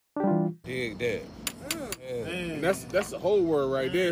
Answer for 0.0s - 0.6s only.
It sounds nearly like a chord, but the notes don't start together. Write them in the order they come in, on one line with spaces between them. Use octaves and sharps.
D4 G4 G3 F4 E3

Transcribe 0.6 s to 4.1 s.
Dig that. Yeah. And that's that's the whole word right there.